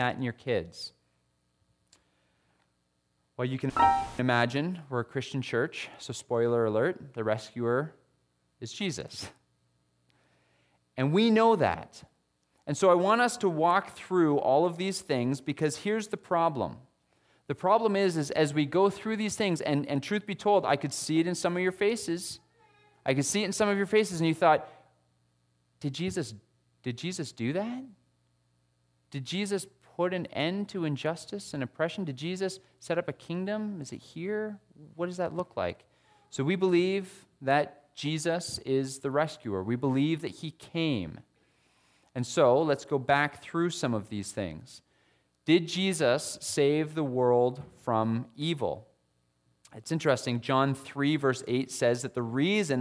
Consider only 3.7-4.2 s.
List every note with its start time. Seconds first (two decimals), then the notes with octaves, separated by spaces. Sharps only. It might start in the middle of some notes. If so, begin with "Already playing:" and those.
3.77 E6
3.79 A#5
3.82 G5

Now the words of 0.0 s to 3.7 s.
that in your kids. Well, you can